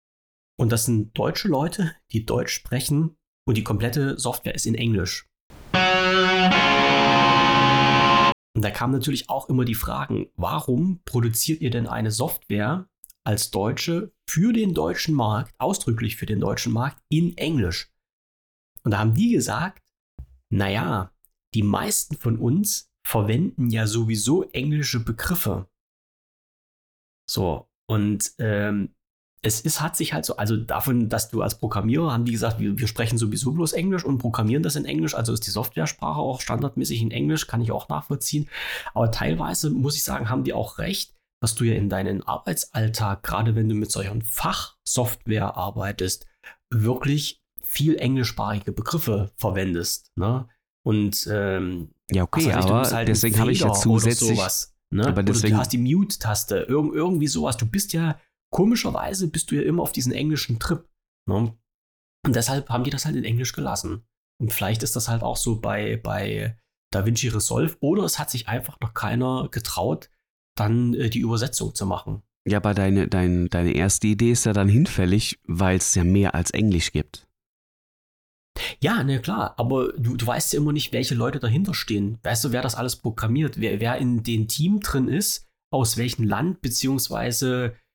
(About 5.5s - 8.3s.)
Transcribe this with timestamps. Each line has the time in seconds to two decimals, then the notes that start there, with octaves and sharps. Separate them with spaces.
5.75 F#3
6.51 C#4 F4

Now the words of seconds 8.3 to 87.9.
Und da kamen natürlich auch immer die Fragen, warum produziert ihr denn eine Software als Deutsche für den deutschen Markt, ausdrücklich für den deutschen Markt, in Englisch? Und da haben die gesagt, naja, die meisten von uns verwenden ja sowieso englische Begriffe. So, und ähm, es ist, hat sich halt so, also davon, dass du als Programmierer, haben die gesagt, wir, wir sprechen sowieso bloß Englisch und programmieren das in Englisch, also ist die Softwaresprache auch standardmäßig in Englisch, kann ich auch nachvollziehen. Aber teilweise muss ich sagen, haben die auch recht, dass du ja in deinen Arbeitsalltag, gerade wenn du mit solchen Fachsoftware arbeitest, wirklich viel englischsprachige Begriffe verwendest. Ne? Und ähm, ja, okay, aber halt deswegen habe ich ja zusätzlich. Sowas, ne? Aber deswegen, oder du hast die Mute-Taste, irg irgendwie sowas. Du bist ja komischerweise bist du ja immer auf diesen englischen Trip. Ne? Und deshalb haben die das halt in Englisch gelassen. Und vielleicht ist das halt auch so bei, bei DaVinci Resolve oder es hat sich einfach noch keiner getraut, dann äh, die Übersetzung zu machen. Ja, aber deine, dein, deine erste Idee ist ja dann hinfällig, weil es ja mehr als Englisch gibt. Ja, ne, klar, aber du, du weißt ja immer nicht, welche Leute dahinter stehen. Weißt du, wer das alles programmiert, wer, wer in dem Team drin ist, aus welchem Land, beziehungsweise